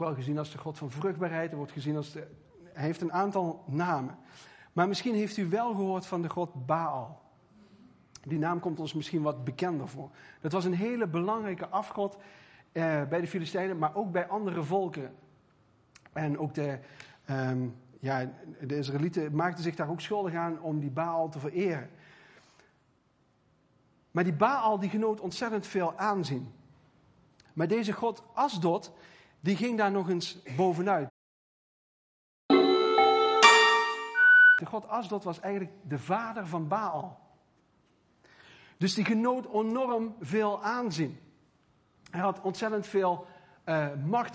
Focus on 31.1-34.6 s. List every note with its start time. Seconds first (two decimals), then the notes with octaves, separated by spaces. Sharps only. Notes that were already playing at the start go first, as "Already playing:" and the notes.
32.50 C#4 F#4 A4
32.98 G5
33.43 A#5 D6
34.17 F#6